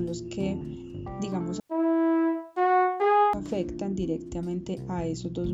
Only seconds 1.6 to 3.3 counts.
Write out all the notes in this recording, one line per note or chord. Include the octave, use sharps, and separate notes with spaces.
E4
F#4
G#4